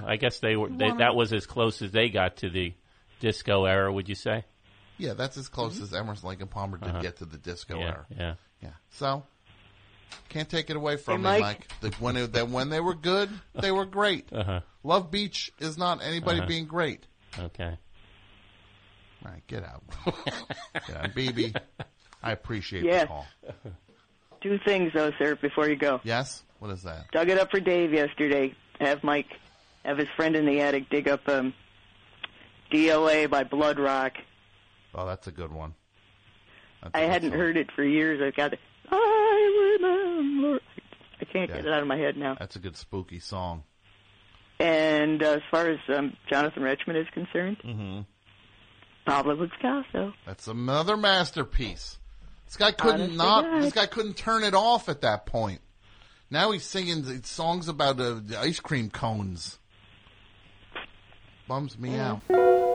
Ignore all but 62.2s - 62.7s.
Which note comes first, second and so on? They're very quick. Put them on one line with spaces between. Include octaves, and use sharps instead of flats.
F#4 F5 B4